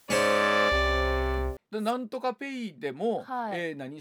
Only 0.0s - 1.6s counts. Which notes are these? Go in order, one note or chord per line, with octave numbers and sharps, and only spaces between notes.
G#2 C#4 C5 D5
C2 C3